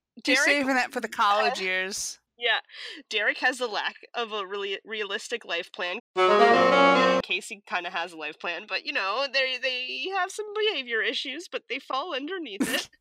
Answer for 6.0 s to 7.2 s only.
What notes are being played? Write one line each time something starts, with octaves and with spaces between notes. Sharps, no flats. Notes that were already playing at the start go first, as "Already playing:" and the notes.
F#3
G#3
A#3
A#2 F#3 C4
C#4
C4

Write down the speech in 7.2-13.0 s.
Casey kind of has a life plan, but you know they they have some behavior issues, but they fall underneath it.